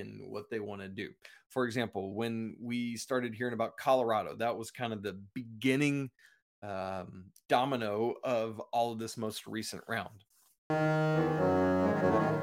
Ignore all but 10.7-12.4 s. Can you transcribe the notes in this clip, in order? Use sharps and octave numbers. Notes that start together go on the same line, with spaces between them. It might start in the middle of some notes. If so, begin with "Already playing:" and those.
Already playing: D#3
E2 E3
D#3
F#2 F#3
G#2 G#3
D#3
F#2 F#3
A2 A3
D#3